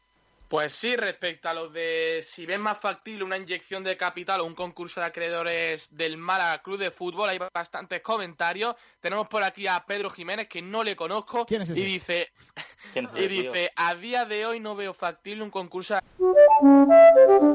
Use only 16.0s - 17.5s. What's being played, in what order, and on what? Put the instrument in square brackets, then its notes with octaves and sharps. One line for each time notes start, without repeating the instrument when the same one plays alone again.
[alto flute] F#4
D5
A5
C#4
E5
C5
G4
D4